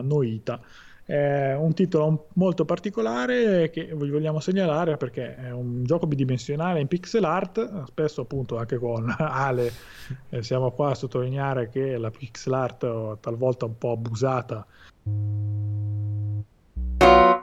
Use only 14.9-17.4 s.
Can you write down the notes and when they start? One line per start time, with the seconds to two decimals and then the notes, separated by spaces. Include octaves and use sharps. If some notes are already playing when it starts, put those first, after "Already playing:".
15.06 G#2
16.76 B1
17.01 F#3 B3 F4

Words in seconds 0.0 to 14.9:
Noita. È un titolo molto particolare che vi vogliamo segnalare perché è un gioco bidimensionale in pixel art, spesso appunto anche con Ale siamo qua a sottolineare che la pixel art talvolta un po' abusata